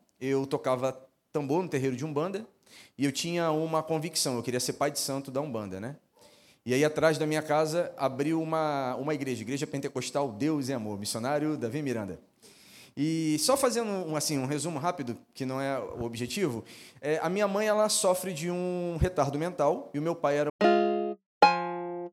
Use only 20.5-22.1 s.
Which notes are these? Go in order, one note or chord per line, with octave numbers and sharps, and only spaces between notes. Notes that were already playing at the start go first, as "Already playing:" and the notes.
G#3 F4
F3 G#5